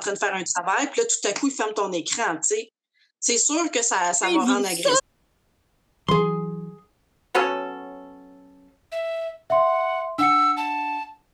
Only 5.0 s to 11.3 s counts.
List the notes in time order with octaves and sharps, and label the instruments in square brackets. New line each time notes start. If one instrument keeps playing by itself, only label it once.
[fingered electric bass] E3 F#3 [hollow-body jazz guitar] G#4 C6
[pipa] F#3 B3 C#4 A4
[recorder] E5
[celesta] E5 C6 [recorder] F#5
[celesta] D4 F#5 C#7 [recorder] E6
[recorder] A5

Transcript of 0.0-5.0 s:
train de faire un travail, puis là, tout à coup, il ferme ton écran. C'est sûr que ça, ça va rendre agressif.